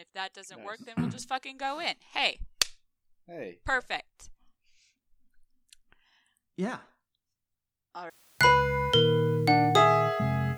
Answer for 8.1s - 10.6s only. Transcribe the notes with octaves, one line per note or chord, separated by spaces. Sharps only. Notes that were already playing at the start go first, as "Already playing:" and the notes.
C#2 B4 B5 F#6 C7
A#2 D#3 A#4
D4 F#5
G#4 E5 D#6
F1 C3 G#3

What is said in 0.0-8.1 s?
if that doesn't Nice. work, then we'll just fucking go in. Hey, Hey. perfect. Yeah. All